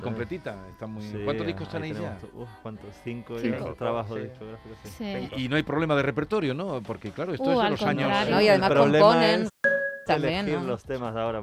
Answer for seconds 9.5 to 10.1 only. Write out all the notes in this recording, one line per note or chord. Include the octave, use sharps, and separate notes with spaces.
C#5 G#6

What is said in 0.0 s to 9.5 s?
completita. Está muy... Sí, ¿Cuántos discos tenéis ya? uf, ¿Cuántos? Cinco, Cinco. otro trabajo Sí. discográfico, sí. Sí. Y, y no hay problema de repertorio, ¿no? Porque claro, esto Uh, es de los años... No, y además componen